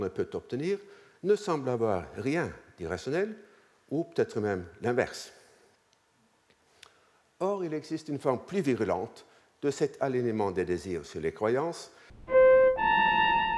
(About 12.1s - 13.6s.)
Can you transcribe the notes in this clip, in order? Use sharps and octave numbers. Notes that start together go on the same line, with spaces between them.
C5
A5 A#5